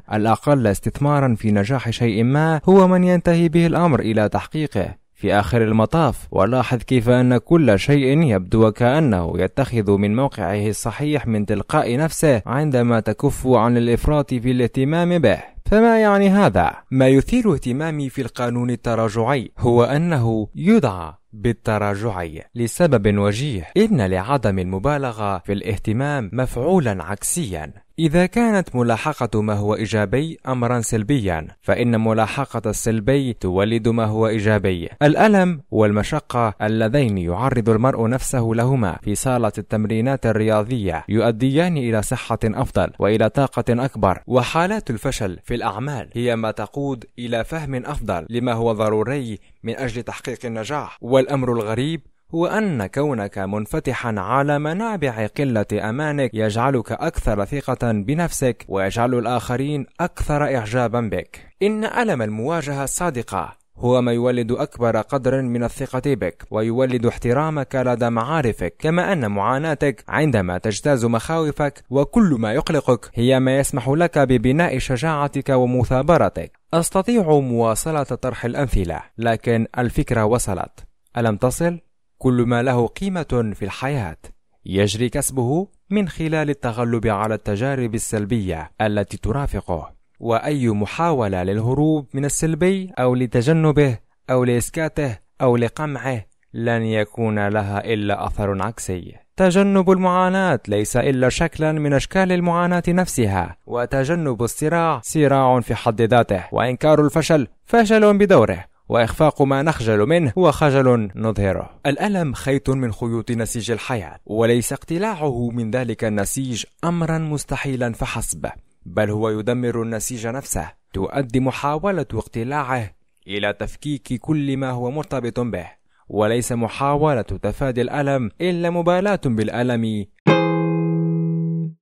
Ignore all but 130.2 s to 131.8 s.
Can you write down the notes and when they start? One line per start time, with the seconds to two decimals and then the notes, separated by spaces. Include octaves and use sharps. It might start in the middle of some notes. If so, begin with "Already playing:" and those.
130.27 E3 G#4 C5